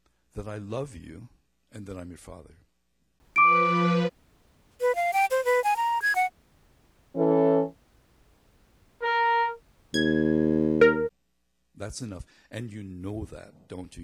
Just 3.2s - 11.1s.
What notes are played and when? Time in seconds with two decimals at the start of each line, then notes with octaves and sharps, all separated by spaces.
3.36 F3 B4 D6 D7
4.81 B4
4.95 F5
5.13 G5
5.31 C5
5.45 B4
5.64 G#5
5.76 A#5
6.02 G#6
6.15 F#5
7.16 E3 C#4 A4
9.03 A#4
9.94 D#2 G#6
10.81 A#4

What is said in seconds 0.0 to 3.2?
that I love you and that I'm your father.